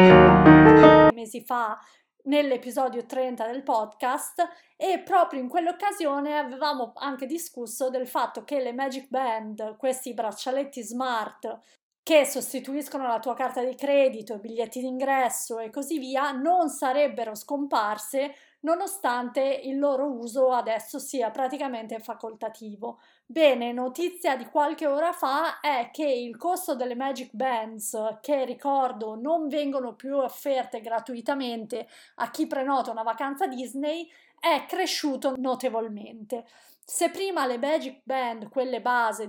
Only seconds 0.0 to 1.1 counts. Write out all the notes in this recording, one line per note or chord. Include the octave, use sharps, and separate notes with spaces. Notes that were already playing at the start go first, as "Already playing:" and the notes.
Already playing: F#3
D#2
F#3
D#3
A4
D#4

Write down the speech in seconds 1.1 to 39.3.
mese fa nell'episodio 30 del podcast e proprio in quell'occasione avevamo anche discusso del fatto che le Magic Band, questi braccialetti smart che sostituiscono la tua carta di credito, biglietti d'ingresso e così via, non sarebbero scomparse nonostante il loro uso adesso sia praticamente facoltativo. Bene, notizia di qualche ora fa è che il costo delle Magic Bands, che ricordo non vengono più offerte gratuitamente a chi prenota una vacanza Disney, è cresciuto notevolmente. Se prima le Magic Band, quelle base